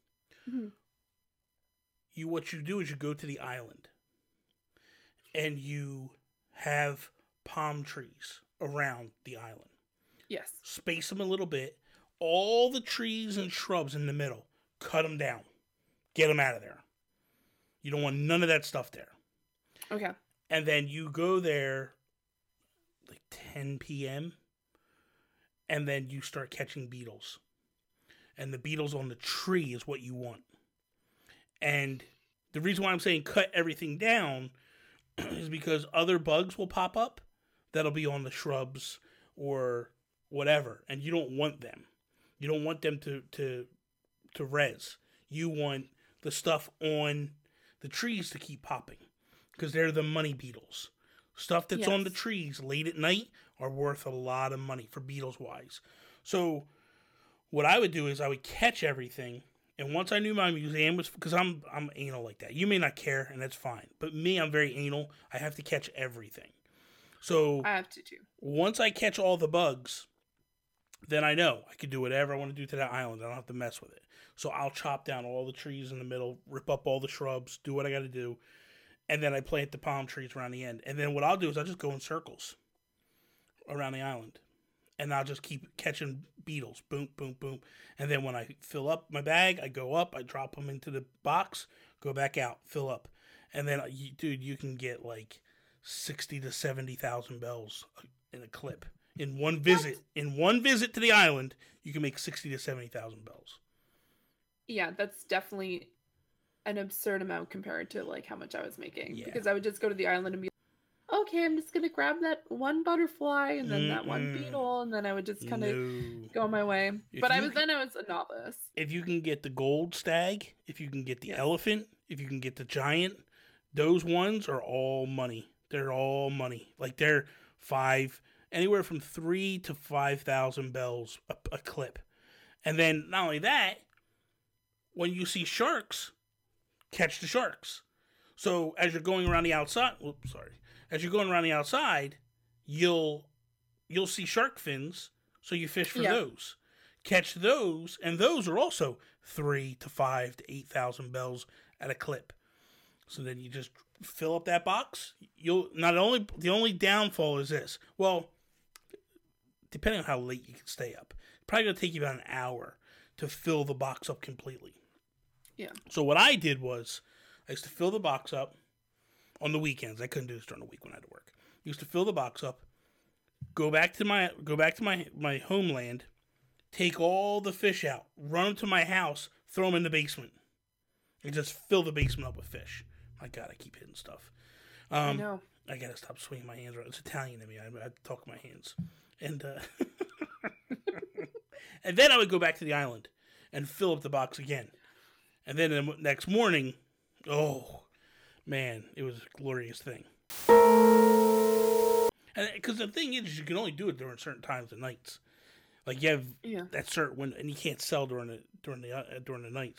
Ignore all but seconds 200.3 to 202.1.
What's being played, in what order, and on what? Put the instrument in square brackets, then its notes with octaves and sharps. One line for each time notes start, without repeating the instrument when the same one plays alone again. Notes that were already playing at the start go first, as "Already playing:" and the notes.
[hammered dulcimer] A3 A4 C5 [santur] A#4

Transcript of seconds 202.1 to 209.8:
And because the thing is, you can only do it during certain times of nights. Like you have Yeah. that certain when, and you can't sell during the during the uh, during the night,